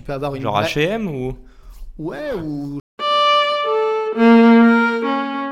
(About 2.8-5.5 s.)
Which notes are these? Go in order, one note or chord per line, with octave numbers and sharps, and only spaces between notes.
D5
A4
A#3
A#4
C#4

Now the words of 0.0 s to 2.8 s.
peux avoir une. Genre H&M ou? Ouais, ou